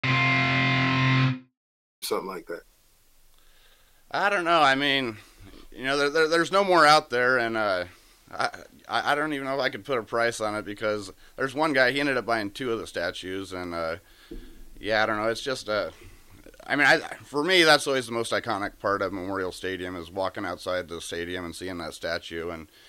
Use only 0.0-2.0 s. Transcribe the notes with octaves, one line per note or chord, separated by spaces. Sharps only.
C3 F4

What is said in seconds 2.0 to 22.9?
something like that? I don't know. I mean, you know, there, there, there's no more out there, and uh, I, I I don't even know if I could put a price on it because there's one guy he ended up buying two of the statues, and uh, yeah, I don't know. It's just uh, I mean, I for me that's always the most iconic part of Memorial Stadium is walking outside the stadium and seeing that statue and